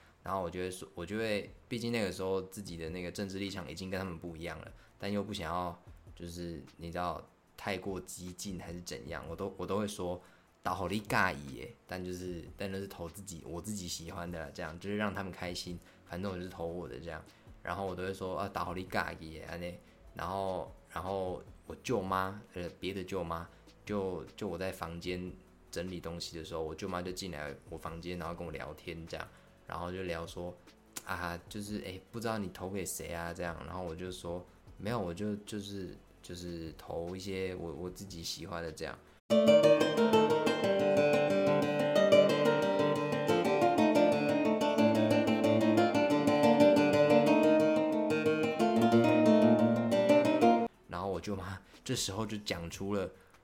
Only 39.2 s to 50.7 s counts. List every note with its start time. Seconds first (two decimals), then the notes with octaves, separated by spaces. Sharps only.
39.30 A3 D5
39.47 D#3 D5
39.63 D#3 D5
39.80 C4 C5
39.97 A3 A#4
40.13 D#3 A4
40.30 D#3 A#4
40.46 C4 C5
40.64 G3
40.79 D3
40.97 D3
41.13 C4
41.30 G3
41.47 D3
41.62 D3
41.79 C4
41.96 G3 D#5
42.12 D3 D5
42.29 D3 C5
42.45 C4 A#4
42.62 G3
42.79 D3
42.95 D3
43.12 C4
43.28 F3 A4
43.45 D3 G4
43.61 C4 F4
43.78 A3 D#4
43.95 F3 D4
44.12 D3
44.29 C4 D#4
44.45 A3
44.61 A3 D4
44.78 A2 D4
44.95 A2 D#4
45.11 C4 D4
45.27 A3 C4
45.44 A2 D4
45.61 A2 D#4
45.77 C4 F4
45.94 G3 D4
46.10 D3 D4
46.27 D3 C4
46.43 A#3 D4
46.60 G3 D4
46.76 D3 D4
46.93 D3 D4
47.10 A#3 D4
47.26 A3 D#4
47.43 D#3
47.60 D#3
47.76 C4
47.92 A3
48.10 D#3
48.26 D#3
48.43 C4
48.59 A3 F4
48.76 A#2
48.81 F4
48.92 A#2
49.04 C4 D#4
49.26 A3
49.42 A#2
49.59 A#2
49.76 C4
49.91 G3 D4
50.09 C3 D4
50.25 C3 D#4
50.41 A#3 F4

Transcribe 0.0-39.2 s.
然后我就会说，我就会，毕竟那个时候自己的那个政治立场已经跟他们不一样了，但又不想要。就是你知道太过激进还是怎样，我都我都会说打好利尬意耶，但就是但就是投自己我自己喜欢的这样，就是让他们开心，反正我就是投我的这样，然后我都会说啊打好利尬意耶安内，然后然后我舅妈呃别的舅妈就就我在房间整理东西的时候，我舅妈就进来我房间，然后跟我聊天这样，然后就聊说啊就是哎不知道你投给谁啊这样，然后我就说没有我就就是。就是投一些我我自己喜欢的这样，